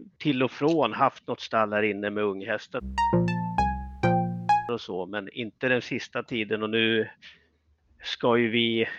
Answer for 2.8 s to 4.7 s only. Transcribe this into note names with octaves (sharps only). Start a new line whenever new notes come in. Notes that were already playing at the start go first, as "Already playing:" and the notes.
Already playing: C2
A#5
A#2 F3
A5
C2 G#5
A#2 F3 G5
G#5